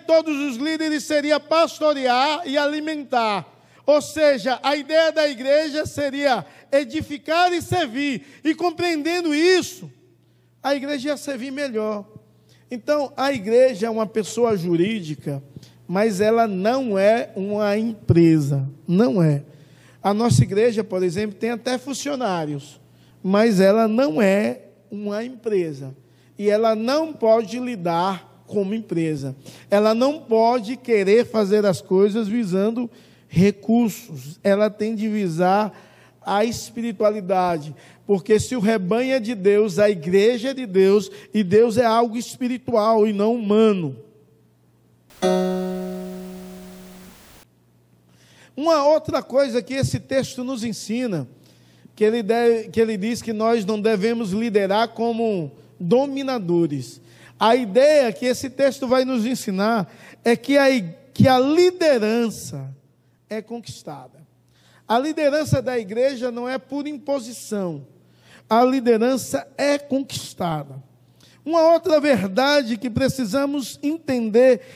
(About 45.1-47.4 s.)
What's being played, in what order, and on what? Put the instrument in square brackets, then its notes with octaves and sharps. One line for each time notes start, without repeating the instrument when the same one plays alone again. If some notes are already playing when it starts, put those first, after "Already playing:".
[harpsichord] F#3 D#4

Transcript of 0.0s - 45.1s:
todos os líderes seria pastorear e alimentar ou seja, a ideia da igreja seria edificar e servir. E compreendendo isso, a igreja ia servir melhor. Então, a igreja é uma pessoa jurídica, mas ela não é uma empresa. Não é. A nossa igreja, por exemplo, tem até funcionários, mas ela não é uma empresa. E ela não pode lidar como empresa. Ela não pode querer fazer as coisas visando recursos, ela tem de visar a espiritualidade, porque se o rebanho é de Deus, a igreja é de Deus, e Deus é algo espiritual e não humano.